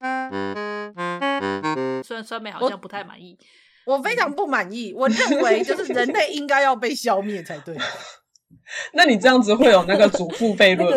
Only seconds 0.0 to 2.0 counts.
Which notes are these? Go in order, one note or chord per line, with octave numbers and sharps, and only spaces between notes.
C4
G2
G#3
F3
C#4
G2
D#3
C3